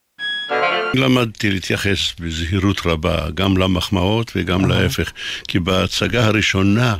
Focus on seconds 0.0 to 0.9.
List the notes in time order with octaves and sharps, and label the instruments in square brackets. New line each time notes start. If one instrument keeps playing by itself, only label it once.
[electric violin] G#6
[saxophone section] B2 D3 [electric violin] F6
[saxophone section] D3 F3
F3 A3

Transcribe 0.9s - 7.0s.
למדתי להתייחס בזהירות רבה, גם למחמאות וגם להפך, כי בהצגה הראשונה